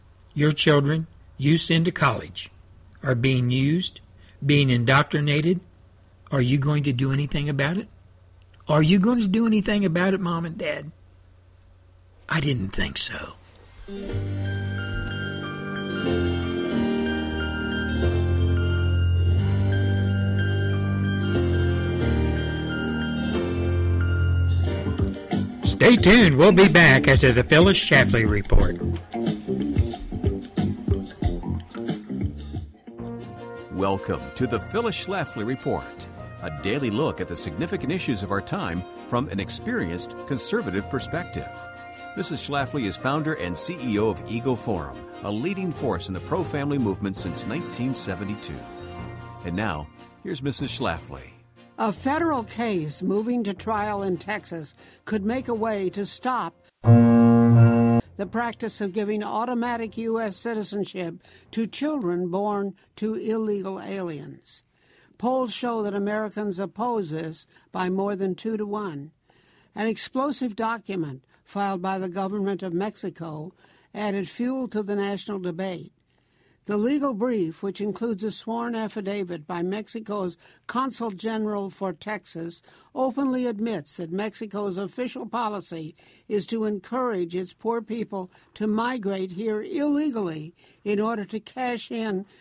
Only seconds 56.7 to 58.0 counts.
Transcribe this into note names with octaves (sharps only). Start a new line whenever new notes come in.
A#2
A#2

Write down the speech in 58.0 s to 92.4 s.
the practice of giving automatic U.S. citizenship to children born to illegal aliens. Polls show that Americans oppose this by more than two to one. An explosive document filed by the government of Mexico added fuel to the national debate. The legal brief, which includes a sworn affidavit by Mexico's Consul General for Texas, openly admits that Mexico's official policy is to encourage its poor people to migrate here illegally in order to cash in